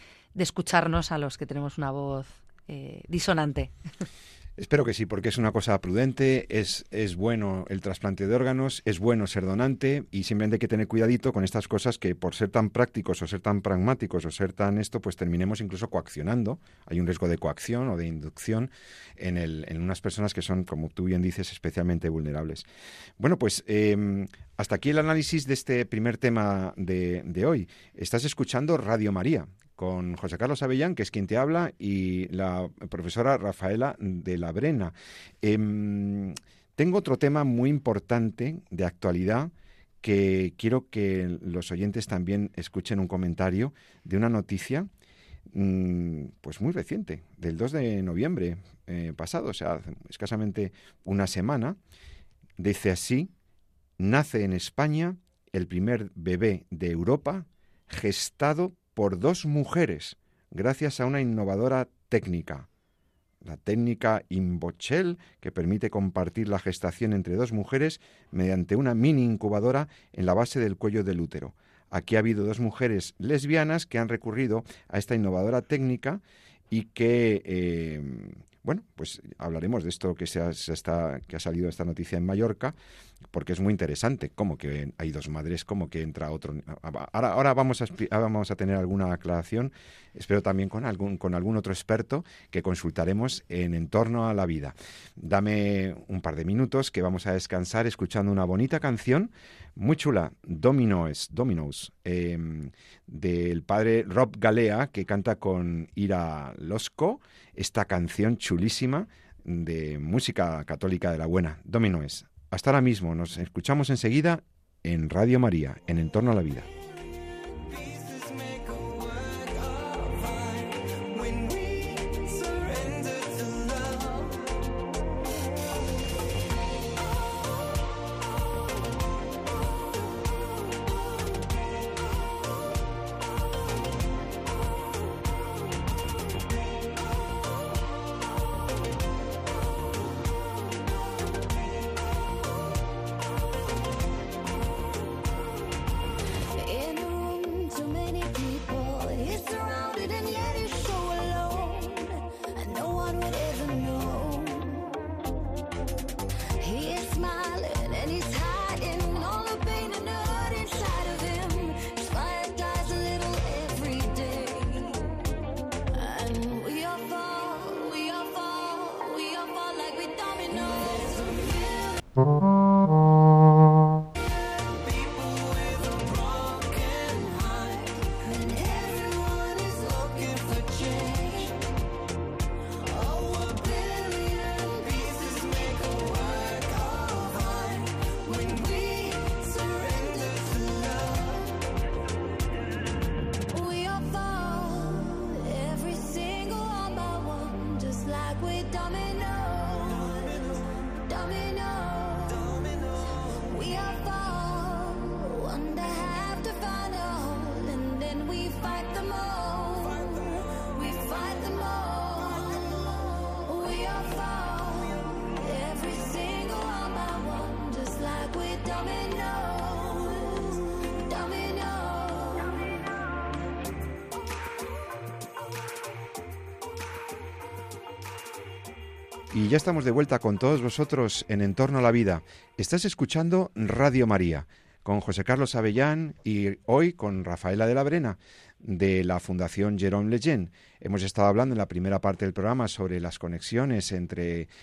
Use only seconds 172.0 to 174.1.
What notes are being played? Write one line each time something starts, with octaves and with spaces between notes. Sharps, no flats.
C3
D3
G3
D#3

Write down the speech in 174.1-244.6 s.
Ya estamos de vuelta con todos vosotros en Entorno a la Vida. Estás escuchando Radio María con José Carlos Avellán y hoy con Rafaela de la Brena de la Fundación Jerome Lejeune. Hemos estado hablando en la primera parte del programa sobre las conexiones entre